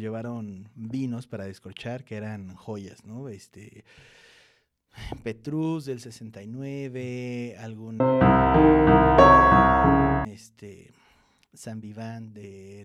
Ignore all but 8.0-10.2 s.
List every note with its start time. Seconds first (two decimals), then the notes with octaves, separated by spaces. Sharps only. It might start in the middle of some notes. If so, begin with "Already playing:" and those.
Already playing: C3 C5
8.21 C2
8.54 D#3
8.87 C2
9.18 C3 C#5
9.51 C2
9.84 C#3